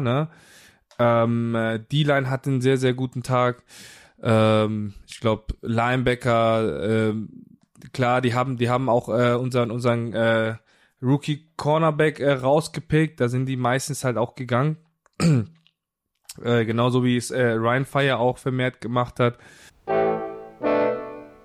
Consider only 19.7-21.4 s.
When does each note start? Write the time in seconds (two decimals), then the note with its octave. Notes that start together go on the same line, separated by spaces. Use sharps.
19.88 A2 E3 A3 G4
20.63 B2 A3 D4